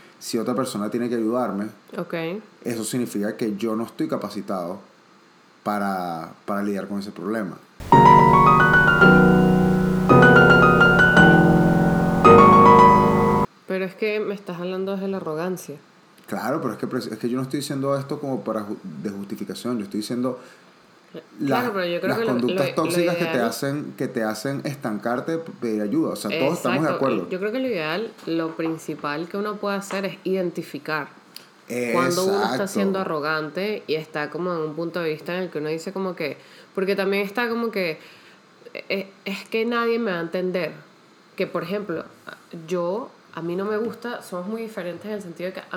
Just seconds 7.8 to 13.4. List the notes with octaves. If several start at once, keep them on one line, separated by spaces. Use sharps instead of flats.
D#2 C#3 F#3 A#5
B5
B5
C#6
D#6
F#6
F#6
F6
F#2 D#3 F#3 B3 F6
F#1 F2 C#3 F#3 B3 D#6
F#6
F6
F6
D#6
F6
F#6
F1 F2 D#3 F#6
G#1 G#2 F#3 A#3 D#6
C#6
C#6
B5
B5